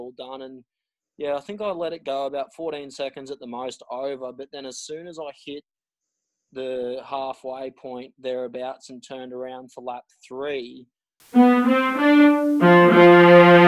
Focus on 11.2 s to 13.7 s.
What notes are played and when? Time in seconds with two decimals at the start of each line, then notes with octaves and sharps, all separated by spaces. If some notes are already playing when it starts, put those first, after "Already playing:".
11.34 B3
11.66 C4
11.98 D4
12.61 F3
12.92 F3